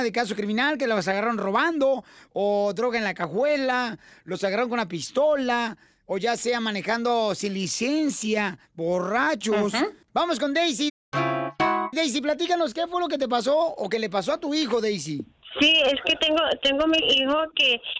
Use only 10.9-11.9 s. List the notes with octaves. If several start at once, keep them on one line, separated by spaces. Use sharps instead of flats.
C#3 C4 C#4 E4 F4
G#3 E4 F#4 F#5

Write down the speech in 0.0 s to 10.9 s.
de caso criminal que los agarraron robando o droga en la cajuela, los agarraron con una pistola o ya sea manejando sin licencia, borrachos. Vamos con Daisy.